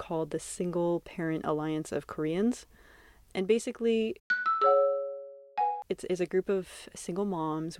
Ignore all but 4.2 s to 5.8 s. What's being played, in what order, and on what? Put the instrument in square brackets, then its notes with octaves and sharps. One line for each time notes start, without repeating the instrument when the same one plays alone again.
[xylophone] F#6
E6
G#4 C#5 F#5 E6
B4 F#5 G#5